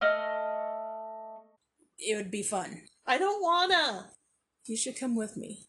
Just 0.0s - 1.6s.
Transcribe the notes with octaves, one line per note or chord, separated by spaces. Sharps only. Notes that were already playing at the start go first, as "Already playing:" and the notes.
A3 D#5 F6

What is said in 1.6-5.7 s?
it would be fun. I don't wanna. You should come with me.